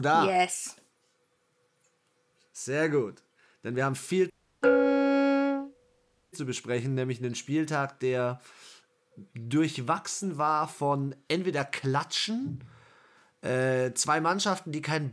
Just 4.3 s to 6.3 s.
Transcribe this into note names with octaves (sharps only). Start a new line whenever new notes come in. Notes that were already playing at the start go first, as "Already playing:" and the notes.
C#4 B4 C5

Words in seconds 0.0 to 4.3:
da? Yes. Sehr gut. Denn wir haben viel